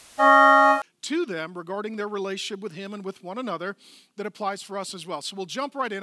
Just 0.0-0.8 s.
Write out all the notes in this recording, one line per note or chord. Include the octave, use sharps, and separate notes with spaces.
C#4 D#5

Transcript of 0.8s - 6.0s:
to them regarding their relationship with Him and with one another that applies for us as well. So we'll jump right in.